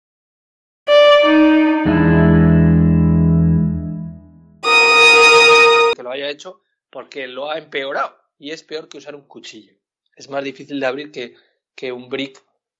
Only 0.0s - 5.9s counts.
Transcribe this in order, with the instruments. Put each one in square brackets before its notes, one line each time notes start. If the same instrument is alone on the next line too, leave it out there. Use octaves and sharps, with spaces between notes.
[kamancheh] D5
D#4
[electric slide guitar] E2 G#3 D4 E4
[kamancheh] A#4 D#6